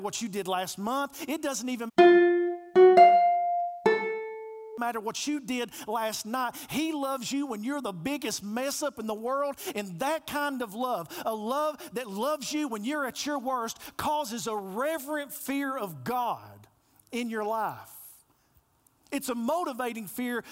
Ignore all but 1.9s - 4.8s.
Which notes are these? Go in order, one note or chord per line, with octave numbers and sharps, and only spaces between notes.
F4
F#4
F5
A4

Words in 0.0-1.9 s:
what you did last month, it doesn't even